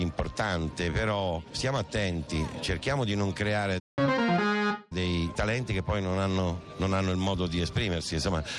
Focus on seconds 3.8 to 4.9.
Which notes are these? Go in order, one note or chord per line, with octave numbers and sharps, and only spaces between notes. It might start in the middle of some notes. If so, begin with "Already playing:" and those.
C#3
C4
A#3
F3
G#3